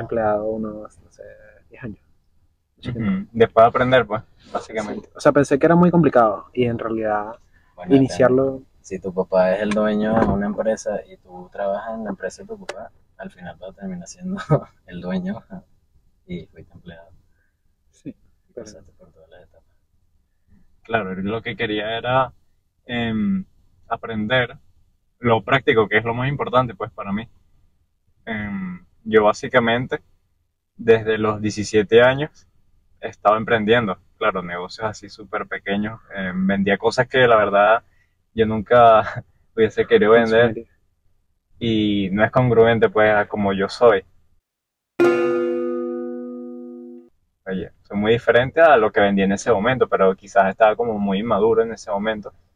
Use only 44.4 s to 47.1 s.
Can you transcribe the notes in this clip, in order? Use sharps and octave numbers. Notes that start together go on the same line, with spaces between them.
B3 F4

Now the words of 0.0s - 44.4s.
empleado unos, no sé, 10 años. Después de aprender, pues, básicamente. O sea, pensé que era muy complicado y en realidad Bueno, iniciarlo, Si tu papá es el dueño de una empresa y tú trabajas en la empresa de tu papá, al final vas a terminar siendo el dueño y fuiste empleado. Sí. Y pasaste por todas las etapas. Claro, lo que quería era em, aprender lo práctico, que es lo más importante, pues, para mí. Em, yo básicamente, desde los 17 años, estaba emprendiendo, claro, negocios así súper pequeños. Em, vendía cosas que la verdad yo nunca hubiese querido vender y no es congruente, pues, a como yo soy.